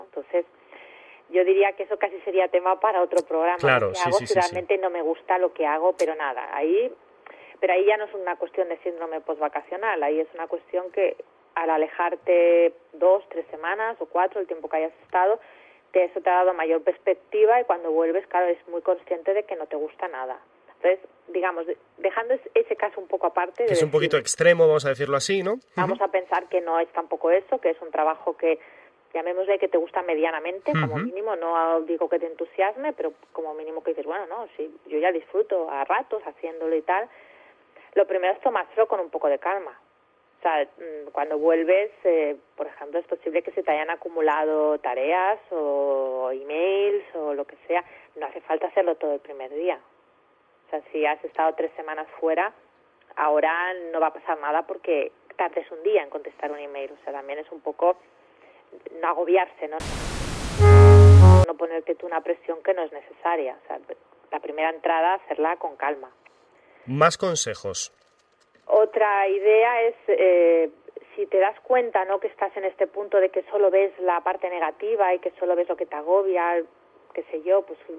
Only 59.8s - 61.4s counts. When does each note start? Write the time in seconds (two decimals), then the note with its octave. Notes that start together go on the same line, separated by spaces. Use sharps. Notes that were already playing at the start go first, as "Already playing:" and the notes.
60.59 F#2 G#4
61.18 F#3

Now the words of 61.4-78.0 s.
No ponerte tú una presión que no es necesaria. O sea, la primera entrada, hacerla con calma. Más consejos. Otra idea es, eh, si te das cuenta, ¿no? Que estás en este punto de que solo ves la parte negativa y que solo ves lo que te agobia, qué sé yo, pues